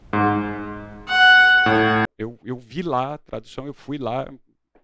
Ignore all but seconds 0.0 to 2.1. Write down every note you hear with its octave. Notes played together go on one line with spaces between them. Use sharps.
G#2
F#5
A2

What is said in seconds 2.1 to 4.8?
Eu, eu vi lá a tradução, eu fui lá,